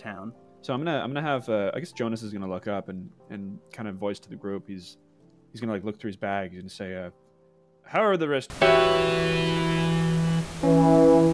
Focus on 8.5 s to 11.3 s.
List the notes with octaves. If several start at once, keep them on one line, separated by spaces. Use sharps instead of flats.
E3 F#4 G4 B4 C#5 E5
E3 C#4